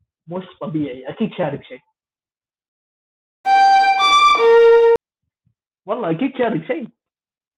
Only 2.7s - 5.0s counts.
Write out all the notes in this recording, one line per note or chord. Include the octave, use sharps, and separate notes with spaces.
G5
D6
A#4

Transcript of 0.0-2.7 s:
مش طبيعي. أكيد شارب شيء.